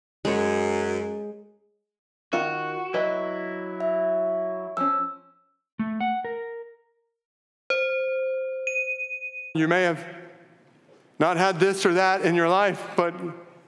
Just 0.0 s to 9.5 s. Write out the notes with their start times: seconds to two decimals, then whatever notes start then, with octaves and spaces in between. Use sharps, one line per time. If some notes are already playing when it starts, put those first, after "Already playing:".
0.25 F#2 G#3 C#5
2.33 D#3 F4 F#4
2.94 F#3 E4 B4 D#5
3.80 E5
4.77 F3 C#4 E6
5.79 A3
6.00 F#5
6.25 A#4
7.70 C5
8.67 D#7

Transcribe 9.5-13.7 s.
You may have not had this or that in your life, but